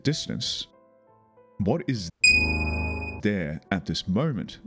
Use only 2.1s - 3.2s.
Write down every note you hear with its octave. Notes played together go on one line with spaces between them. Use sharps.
G#1 D#2 D#7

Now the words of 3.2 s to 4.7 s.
there at this moment